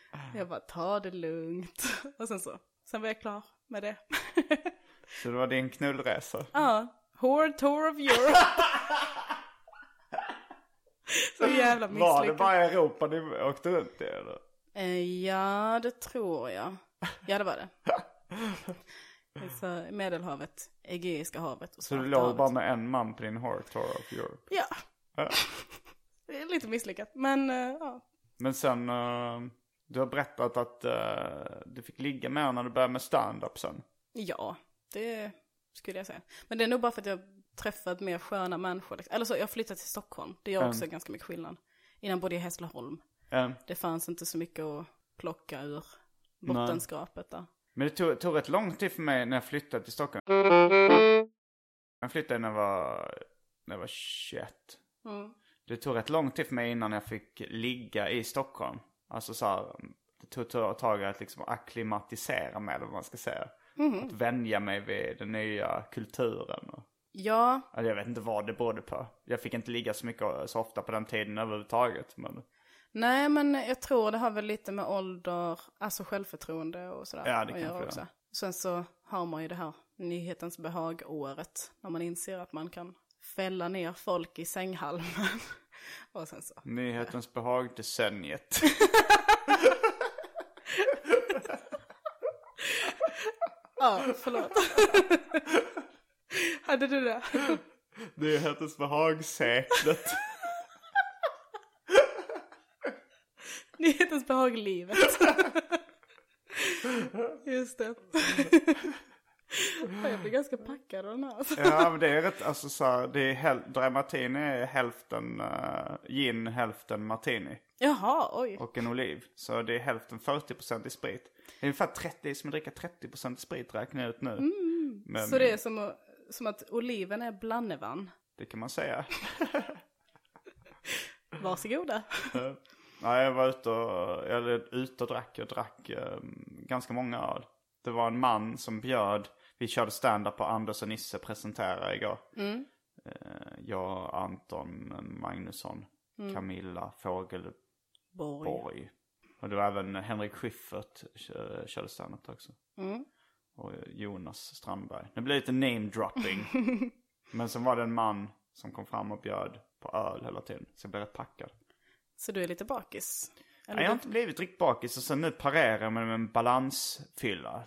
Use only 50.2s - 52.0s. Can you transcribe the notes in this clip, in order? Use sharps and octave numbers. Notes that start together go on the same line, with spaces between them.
G3
G3
F3
G3
D3 F3 A3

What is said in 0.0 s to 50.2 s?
jag bara, ta det lugnt. Och sen så, sen var jag klar med det. Så det var din knullresa. Ja, Whore Tour of Europe. så jävla misslyckat. Var det bara Europa ni åkte runt i eller? Eh, ja, det tror jag. Ja, det var det. Så Medelhavet, Egeiska havet och Så du låg bara med en man på din Horror Tour of Europe? Ja. Ja. Det är lite misslyckat, men eh, ja. Men sen, eh, du har berättat att eh, du fick ligga med när du började med stand-up sen. Ja, det skulle jag säga. Men det är nog bara för att jag träffat mer sköna människor. liksom. Eller så, jag har flyttat till Stockholm. Det gör också ganska mycket skillnad. Innan bodde jag i Hässleholm. Eh, Det fanns inte så mycket att plocka ur bottenskrapet där. Men det tog, tog rätt lång tid för mig när jag flyttade till Stockholm.